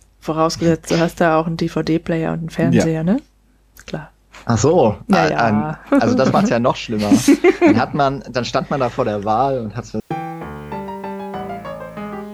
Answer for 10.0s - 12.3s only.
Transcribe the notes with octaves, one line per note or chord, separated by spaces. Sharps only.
E3 G5
D2
G3 A5
A#5
G3 A5
G#5
A1 F#5
F5
A1 C#5
C5
G#3
G4